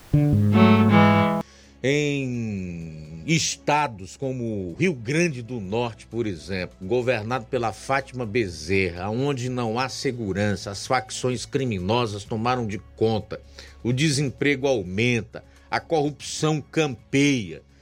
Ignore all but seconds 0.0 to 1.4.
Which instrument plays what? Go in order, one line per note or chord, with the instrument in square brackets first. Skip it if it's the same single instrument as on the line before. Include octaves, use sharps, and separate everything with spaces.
[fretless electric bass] D3
G#2
[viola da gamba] F#3 A3
E3 G#3